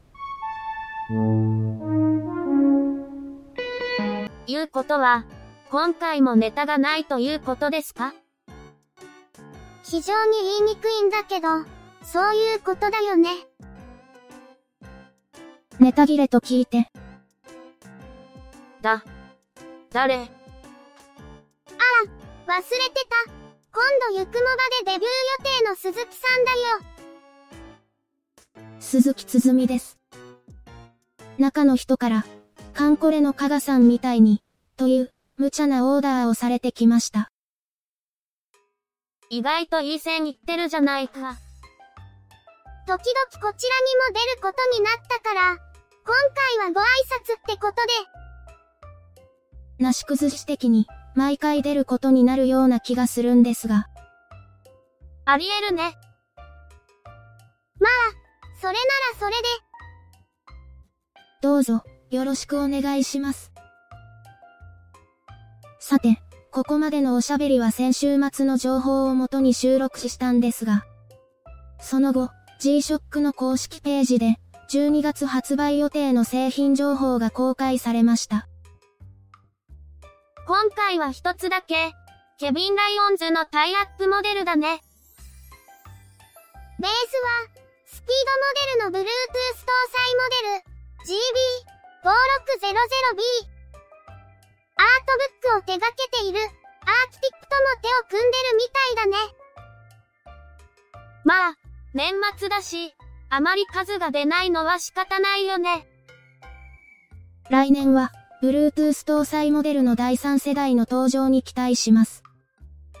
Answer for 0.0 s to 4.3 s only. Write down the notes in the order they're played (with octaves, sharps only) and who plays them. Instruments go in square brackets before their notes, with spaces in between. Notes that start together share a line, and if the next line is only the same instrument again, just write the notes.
[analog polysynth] C#6
A5
A2
D#4
F4
C#4
[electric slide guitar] B4
B4
G#3